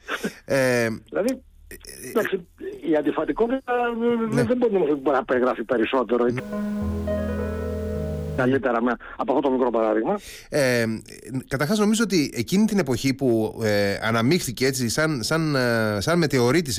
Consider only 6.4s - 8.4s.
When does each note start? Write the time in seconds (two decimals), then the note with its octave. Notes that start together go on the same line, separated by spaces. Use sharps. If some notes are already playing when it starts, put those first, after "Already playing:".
Already playing: G#3 B4
6.53 G#3
6.82 E2
7.07 G#3 D#5
7.17 C#5
7.28 B4
7.39 E2 A4
7.67 G#3
7.95 D#3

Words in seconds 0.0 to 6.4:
Ε, δηλαδή, Εντάξει, η αντιφατικότητα ναι. δεν μπορεί να περιγράφει περισσότερο ή ναι.